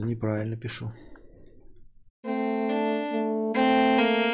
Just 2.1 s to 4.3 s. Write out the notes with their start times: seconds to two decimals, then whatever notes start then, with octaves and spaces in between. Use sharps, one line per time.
2.25 A3 C4
2.69 D4
3.11 A3
3.54 A3 C4
3.98 A#3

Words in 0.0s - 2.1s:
неправильно пишу.